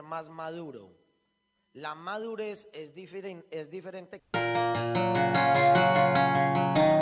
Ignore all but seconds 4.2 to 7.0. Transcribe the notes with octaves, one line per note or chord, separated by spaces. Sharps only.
A#2 A#4
A#3
A#2
F#3
C#3 F#4
C#4 F4
C#3 F4
F#3 F#4
C#3 F4
C#4
C#3
F#3
D#3 D#4